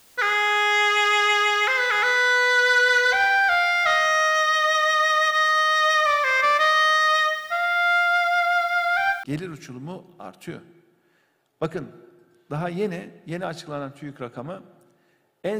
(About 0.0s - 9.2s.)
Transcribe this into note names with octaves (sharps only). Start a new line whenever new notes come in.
B4
G#4
C5
B4
G#4
B4
G5
F5
D#5
D#5
D5
C5
D5
D#5
F5
G5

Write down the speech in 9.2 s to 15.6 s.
gelir uçurumu artıyor. Bakın daha yeni, yeni açıklanan TÜİK rakamı en